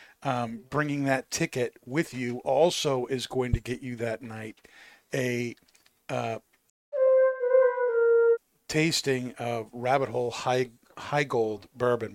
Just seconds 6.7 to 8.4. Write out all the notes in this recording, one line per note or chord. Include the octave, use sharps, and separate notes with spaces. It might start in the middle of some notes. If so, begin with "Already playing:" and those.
D5
C5
B4
C5
B4
A#4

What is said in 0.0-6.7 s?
Um, bringing that ticket with you also is going to get you that night a uh,